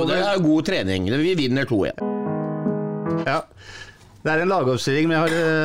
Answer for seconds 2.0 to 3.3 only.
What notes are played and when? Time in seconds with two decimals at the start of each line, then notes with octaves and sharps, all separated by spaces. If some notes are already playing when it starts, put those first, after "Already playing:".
Already playing: G#3 B3
2.26 D#3
2.66 G#3
3.06 E3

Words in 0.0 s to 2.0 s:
Det er god trening. Vi vinner to igjen.